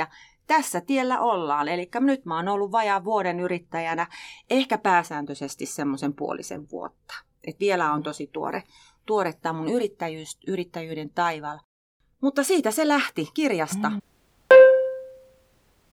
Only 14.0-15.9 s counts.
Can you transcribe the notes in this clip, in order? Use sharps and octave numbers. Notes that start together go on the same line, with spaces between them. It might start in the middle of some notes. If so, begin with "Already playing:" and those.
C5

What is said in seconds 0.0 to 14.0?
Ja tässä tiellä ollaan. Eli nyt mä oon ollut vajaa vuoden yrittäjänä, ehkä pääsääntöisesti semmoisen puolisen vuotta. Et vielä on tosi tuore, tuore tämä mun yrittäjyys, yrittäjyyden taival. Mutta siitä se lähti kirjasta, mm.